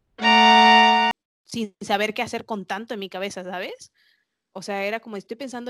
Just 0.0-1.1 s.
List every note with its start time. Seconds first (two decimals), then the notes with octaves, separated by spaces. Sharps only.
0.21 A3 F#5 A#5 D6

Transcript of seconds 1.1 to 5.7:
sin saber qué hacer con tanto en mi cabeza, ¿sabes? O sea, era como estoy pensando